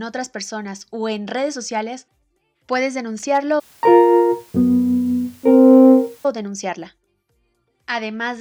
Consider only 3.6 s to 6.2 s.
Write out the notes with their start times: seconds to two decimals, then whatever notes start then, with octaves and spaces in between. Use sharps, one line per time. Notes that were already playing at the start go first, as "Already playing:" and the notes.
3.83 F4 A#4 A#5
4.54 F#2 B3
5.46 C4 A#4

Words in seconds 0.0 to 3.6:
otras personas o en redes sociales, puedes denunciarlo